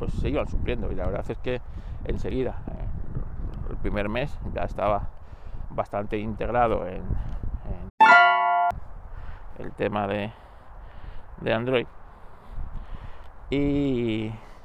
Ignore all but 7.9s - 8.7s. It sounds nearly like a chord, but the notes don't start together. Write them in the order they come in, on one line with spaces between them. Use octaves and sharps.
A5 C#6 F6 B5 F5